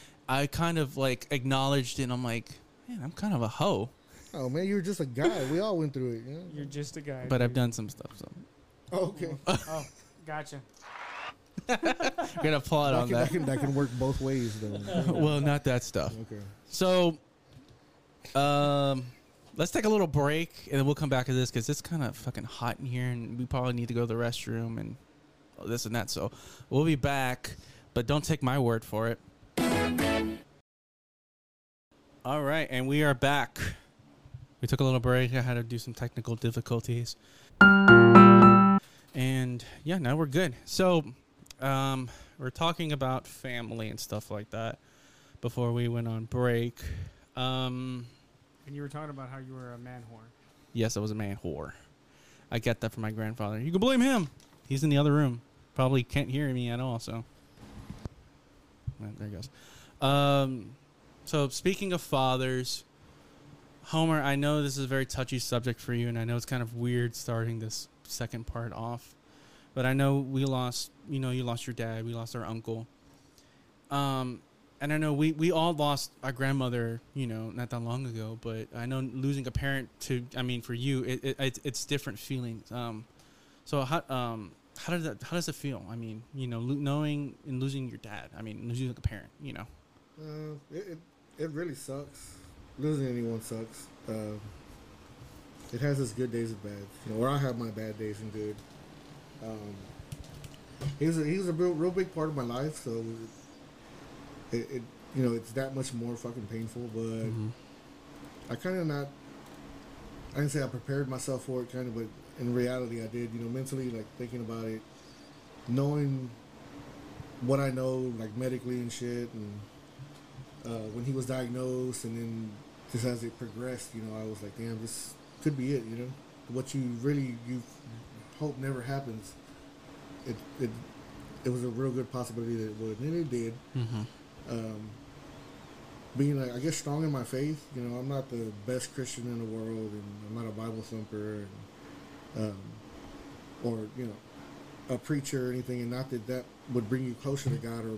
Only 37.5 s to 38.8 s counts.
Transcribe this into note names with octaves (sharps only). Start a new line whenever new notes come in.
G3 F6
A#2 F6
G3 E6
G3 E6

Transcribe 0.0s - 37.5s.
I kind of like acknowledged it. and I'm like, man, I'm kind of a hoe, oh man, you were just a guy. We all went through it. You know? You're just a guy. but I've done some stuff. So Oh, okay, Oh, gotcha. I'm gonna applaud that on can, that that. can that can work both ways though. well, not that stuff. okay. So, um, let's take a little break and then we'll come back to this because it's kind of fucking hot in here and we probably need to go to the restroom and this and that. So, we'll be back, but don't take my word for it. All right, and we are back. We took a little break. I had to do some technical difficulties.